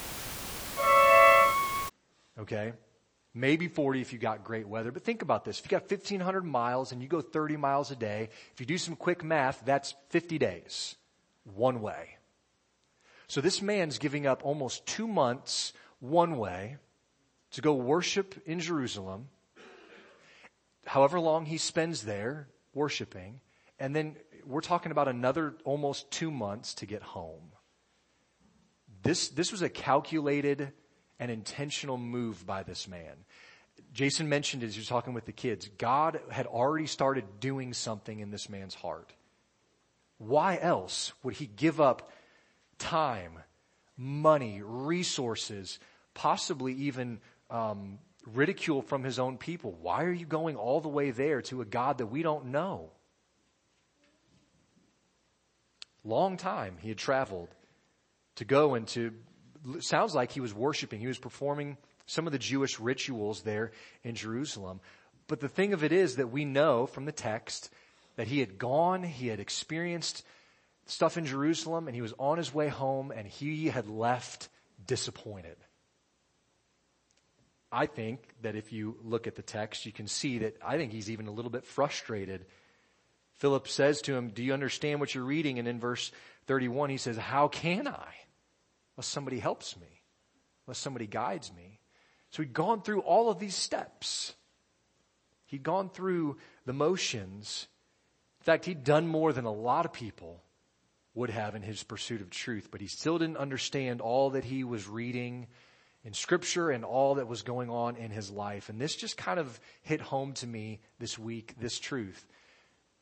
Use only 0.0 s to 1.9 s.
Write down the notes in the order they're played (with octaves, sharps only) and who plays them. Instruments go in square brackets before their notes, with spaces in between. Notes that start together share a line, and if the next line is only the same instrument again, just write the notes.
[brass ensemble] C#5 D5 E5 [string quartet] C#6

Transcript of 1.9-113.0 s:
Okay. Maybe 40 if you got great weather, but think about this. If you got 1500 miles and you go 30 miles a day, if you do some quick math, that's 50 days. One way. So this man's giving up almost two months one way to go worship in Jerusalem however long he spends there worshiping, and then we're talking about another almost two months to get home. This, this was a calculated and intentional move by this man. Jason mentioned as he was talking with the kids, God had already started doing something in this man's heart. Why else would he give up time, money, resources, possibly even um, ridicule from his own people. Why are you going all the way there to a God that we don't know? Long time he had traveled to go and to, sounds like he was worshiping. He was performing some of the Jewish rituals there in Jerusalem. But the thing of it is that we know from the text that he had gone, he had experienced stuff in Jerusalem and he was on his way home and he had left disappointed. I think that if you look at the text, you can see that I think he's even a little bit frustrated. Philip says to him, do you understand what you're reading? And in verse 31, he says, how can I? Unless somebody helps me, unless somebody guides me. So he'd gone through all of these steps. He'd gone through the motions. In fact, he'd done more than a lot of people would have in his pursuit of truth, but he still didn't understand all that he was reading in scripture and all that was going on in his life. And this just kind of hit home to me this week, this truth.